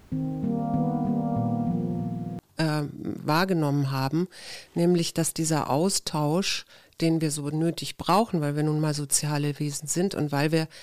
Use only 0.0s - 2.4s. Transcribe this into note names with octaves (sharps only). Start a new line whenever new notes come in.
D#3 C4
G3 A#3
D#3 B3
G3 A#3
A#2
F3 A#3
A#2